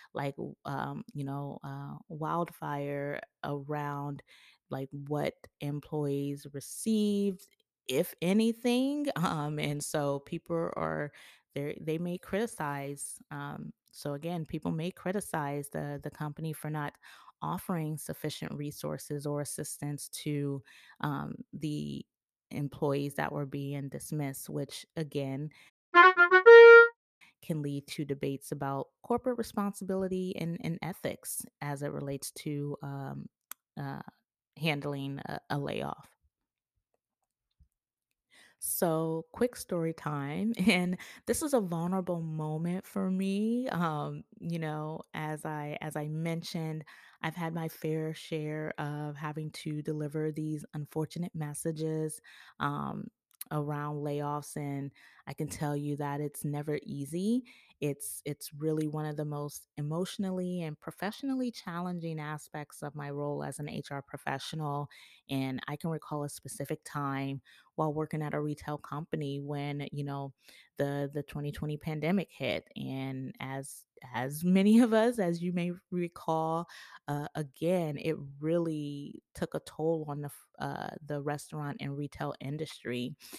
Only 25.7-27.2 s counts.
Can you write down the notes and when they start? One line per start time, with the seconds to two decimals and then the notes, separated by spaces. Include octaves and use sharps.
25.94 F4
26.02 F#4
26.17 F4
26.31 F#4
26.46 A#4